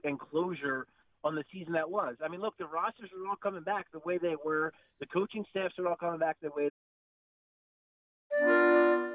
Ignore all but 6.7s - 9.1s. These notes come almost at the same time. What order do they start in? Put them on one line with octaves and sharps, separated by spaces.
D5 B3 D4 F4 A#4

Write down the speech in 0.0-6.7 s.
and closure on the season that was. I mean, look, the rosters are all coming back the way they were. The coaching staffs are all coming back the way